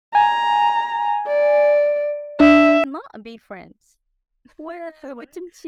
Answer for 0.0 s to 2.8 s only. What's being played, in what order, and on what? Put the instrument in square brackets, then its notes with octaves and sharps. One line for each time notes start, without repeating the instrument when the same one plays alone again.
[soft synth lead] G#5 [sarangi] A#5
[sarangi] D5
[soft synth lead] D4 [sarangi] E5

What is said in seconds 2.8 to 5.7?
not be friends. وتمشي